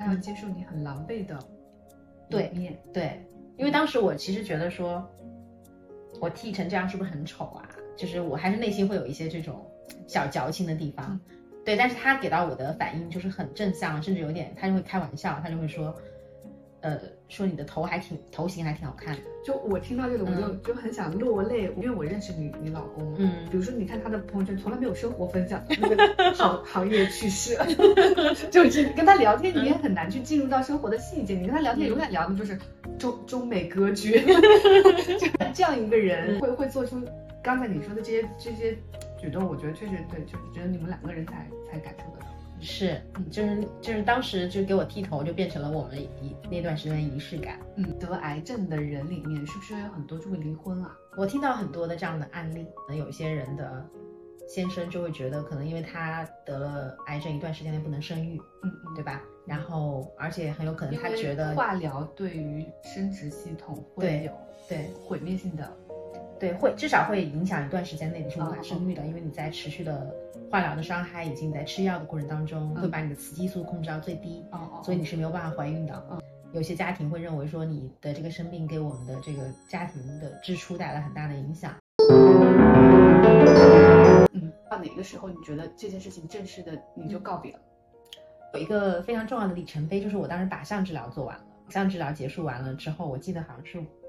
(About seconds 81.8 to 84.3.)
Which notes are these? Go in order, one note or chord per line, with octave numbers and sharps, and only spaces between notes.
A4
C3 G4
F#3
B3
D2
C3
F#3
E3
A3
D4
B4
F#2 A4
E3
A3
F#3 B4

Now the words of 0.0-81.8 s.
他要接受你很狼狈的对面，对，因为当时我其实觉得说，我剃成这样是不是很丑啊？就是我还是内心会有一些这种小矫情的地方。对，但是他给到我的反应就是很正向，甚至有点他就会开玩笑，他就会说，呃，说你的头还挺头型还挺好看的。就我听到这个，我就、嗯就很想落泪，因为我认识你你老公，嗯比如说你看他的朋友圈，从来没有生活分享，那个行 行业趣事，就是跟他聊天，你也很难去进入到生活的细节，你跟他聊天永远聊的就是中中美格局，就这样一个人会会做出刚才你说的这些这些举动，我觉得确实对，就是觉得你们两个人才才感受得到。是嗯，就是就是当时就给我剃头，就变成了我们一那段时间的仪式感。嗯，得癌症的人里面，是不是有很多就会离婚啊？我听到很多的这样的案例，可能有一些人的先生就会觉得，可能因为他得了癌症，一段时间内不能生育，嗯嗯，对吧？然后而且很有可能他觉得，化疗对于生殖系统会有对毁灭性的，对，会至少会影响一段时间内你是无法嗯生育的，因为你在持续的化疗的伤害，以及你在吃药的过程当中，嗯。会把你的雌激素控制到最低，哦哦，所以你是没有办法怀孕的。嗯。有些家庭会认为说你的这个生病给我们的这个家庭的支出带来很大的影响。